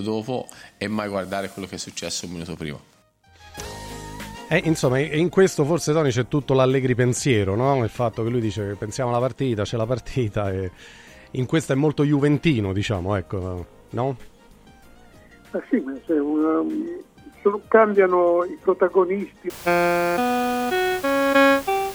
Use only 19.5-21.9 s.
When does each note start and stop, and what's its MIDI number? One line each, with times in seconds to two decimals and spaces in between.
19.67 20.16 53
20.17 20.68 59
20.71 20.96 66
21.04 21.30 61
21.35 21.56 61
21.68 21.88 67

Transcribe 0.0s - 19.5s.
dopo e mai guardare quello che è successo un minuto prima. Eh, insomma, in questo forse Tony c'è tutto l'allegri pensiero, no? Il fatto che lui dice che pensiamo alla partita, c'è la partita e in questo è molto juventino, diciamo, ecco, no? Ma sì, ma una, sono, cambiano i protagonisti